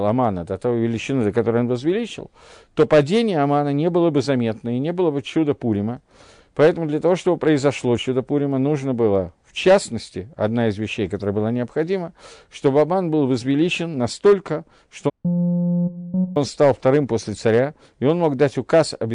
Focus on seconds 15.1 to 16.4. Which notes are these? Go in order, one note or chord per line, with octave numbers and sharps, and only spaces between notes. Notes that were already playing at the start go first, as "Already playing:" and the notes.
F3
F#3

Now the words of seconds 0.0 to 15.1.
Амана до той величины, до которой он возвеличил, то падение Амана не было бы заметно, и не было бы чуда Пурима. Поэтому для того, чтобы произошло чудо Пурима, нужно было, в частности, одна из вещей, которая была необходима, чтобы Аман был возвеличен настолько, что